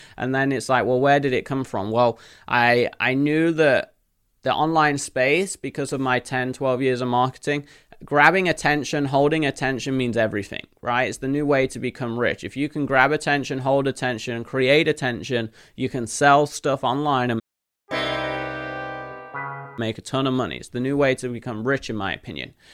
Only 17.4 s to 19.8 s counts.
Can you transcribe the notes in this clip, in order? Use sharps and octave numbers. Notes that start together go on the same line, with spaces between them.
C2 B3 C4 D#4 E4 G4
C#3 B4